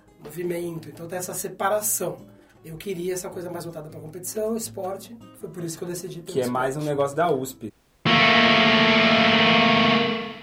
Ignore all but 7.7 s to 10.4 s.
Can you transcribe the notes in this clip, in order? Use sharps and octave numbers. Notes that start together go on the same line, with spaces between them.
A3 A#3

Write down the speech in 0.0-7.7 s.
movimento. Então tem essa separação. Eu queria essa coisa mais voltada para competição, esporte. Foi por isso que eu decidi pelo Que é mais um esporte. negócio da USP.